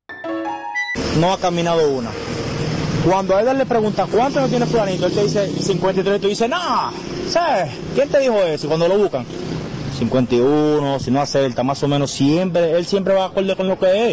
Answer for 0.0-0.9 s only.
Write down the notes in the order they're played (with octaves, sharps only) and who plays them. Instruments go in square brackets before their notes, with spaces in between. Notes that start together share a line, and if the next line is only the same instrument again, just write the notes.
[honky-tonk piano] A6
E4 C#5
G#5 A#5
[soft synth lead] B6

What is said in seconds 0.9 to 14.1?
no ha caminado una. Cuando a Edward le pregunta cuánto no tiene fulanito, él te dice 53 y tú dices, no, ¿sabes? ¿Quién te dijo eso? Y cuando lo buscan, 51, si no acerta, más o menos siempre, él siempre va acorde con lo que